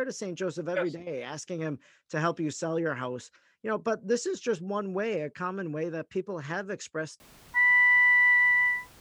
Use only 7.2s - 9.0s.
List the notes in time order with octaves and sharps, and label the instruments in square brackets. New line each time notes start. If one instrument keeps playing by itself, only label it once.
[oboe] B5